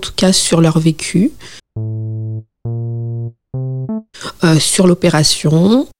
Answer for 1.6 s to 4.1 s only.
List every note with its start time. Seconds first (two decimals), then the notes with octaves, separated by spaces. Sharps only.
1.76 A2
2.65 A#2
3.54 C3
3.89 A3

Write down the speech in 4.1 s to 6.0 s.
euh, sur l'opération.